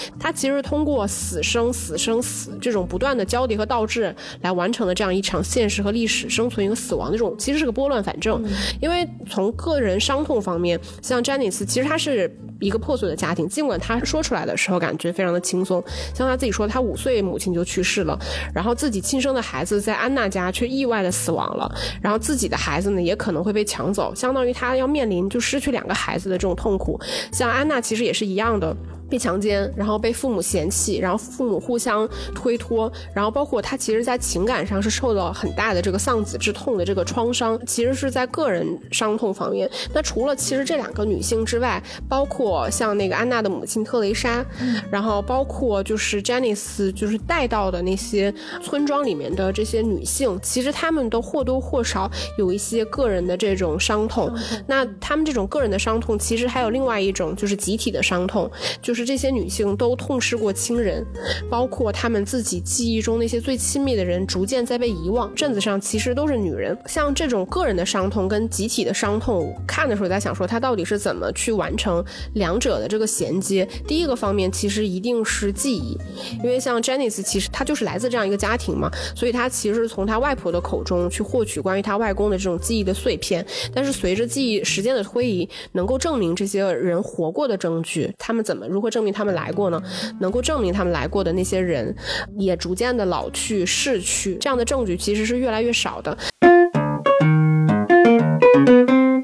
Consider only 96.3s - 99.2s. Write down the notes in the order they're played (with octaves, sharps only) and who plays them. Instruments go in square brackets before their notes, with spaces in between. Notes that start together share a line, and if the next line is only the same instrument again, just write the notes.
[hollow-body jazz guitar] F4
D2
C#5
D#3
G#2
F4
A#3
D#2
B4
C#3
B3
C4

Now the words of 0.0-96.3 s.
它其实通过死生死生死这种不断的交叠和倒置来完成的这样一场现实和历史生存一个死亡的这种，其实是个拨乱反正。因为从个人伤痛方面，像詹妮斯，其实他是一个破碎的家庭，尽管他说出来的时候感觉非常的轻松，像他自己说，他五岁母亲就去世了，然后自己亲生的孩子在安娜家却意外的死亡了，然后自己的孩子呢也可能会被抢走，相当于他要面临就失去两个孩子的。这种痛苦，像安娜其实也是一样的。被强奸，然后被父母嫌弃，然后父母互相推脱，然后包括他其实，在情感上是受到很大的这个丧子之痛的这个创伤，其实是在个人伤痛方面。那除了其实这两个女性之外，包括像那个安娜的母亲特蕾莎，然后包括就是 Janice 就是带到的那些村庄里面的这些女性，其实她们都或多或少有一些个人的这种伤痛。那她们这种个人的伤痛，其实还有另外一种就是集体的伤痛，就。是是这些女性都痛失过亲人，包括她们自己记忆中那些最亲密的人，逐渐在被遗忘。镇子上其实都是女人。像这种个人的伤痛跟集体的伤痛，看的时候在想说，她到底是怎么去完成两者的这个衔接？第一个方面其实一定是记忆，因为像 Janice，其实她就是来自这样一个家庭嘛，所以她其实从她外婆的口中去获取关于她外公的这种记忆的碎片。但是随着记忆时间的推移，能够证明这些人活过的证据，他们怎么如何？证明他们来过呢？能够证明他们来过的那些人，也逐渐的老去逝去，这样的证据其实是越来越少的。